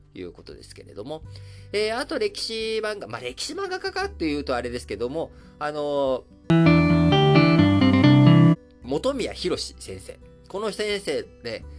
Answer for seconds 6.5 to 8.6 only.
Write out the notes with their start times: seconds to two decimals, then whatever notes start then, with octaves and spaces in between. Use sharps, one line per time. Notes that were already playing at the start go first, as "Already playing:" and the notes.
Already playing: E3
6.66 E2 D4
6.90 E2
7.11 D2 G4
7.35 E3 D4
7.58 G2 D4
7.81 G2 C4
7.93 C4
8.03 C2 D4
8.26 E3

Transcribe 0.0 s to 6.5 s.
いうことですけれども。えー、あと歴史漫画、まあ、歴史漫画家かっていうとあれですけども、あのー、